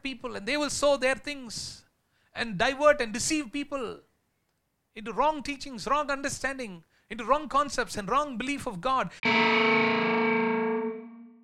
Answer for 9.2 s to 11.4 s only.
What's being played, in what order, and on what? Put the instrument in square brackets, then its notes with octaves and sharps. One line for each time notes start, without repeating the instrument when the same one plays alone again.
[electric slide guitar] A#3 A4